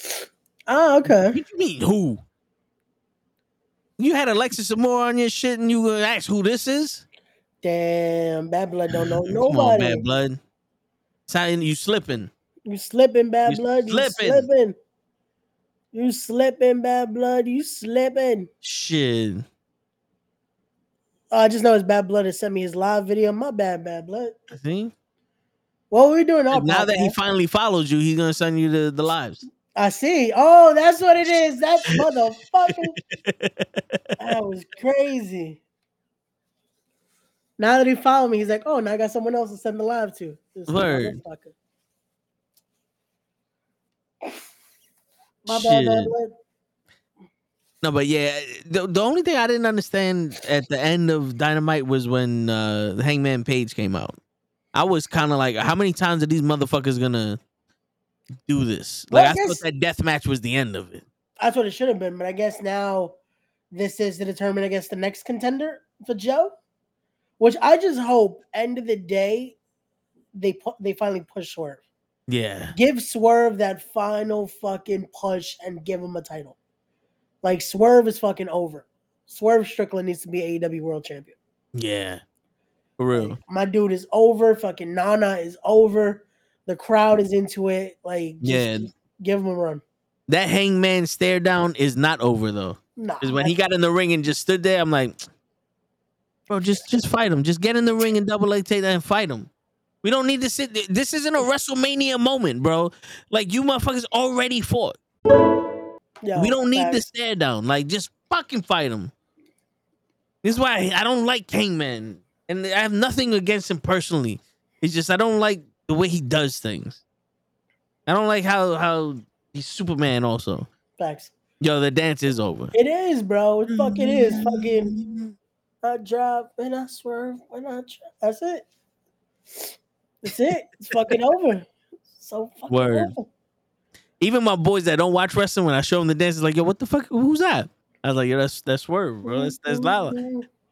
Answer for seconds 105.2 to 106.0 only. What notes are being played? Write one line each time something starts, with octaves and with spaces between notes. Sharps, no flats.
E4 A4 B4 C#5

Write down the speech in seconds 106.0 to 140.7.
Yo, we don't need to stare down. Like just fucking fight him. This is why I don't like Hangman, and I have nothing against him personally. It's just I don't like the way he does things. I don't like how how he's Superman. Also, Facts. yo, the dance is over. It is, bro. It fucking is. Mm-hmm. Fucking I drop and I swerve when I try. That's it. That's it. It's fucking over. So fucking Word. over. Even my boys that don't watch wrestling, when I show them the dance, it's like, yo, what the fuck? Who's that? I was like, yo, that's that's Swerve, bro. That's that's Lala.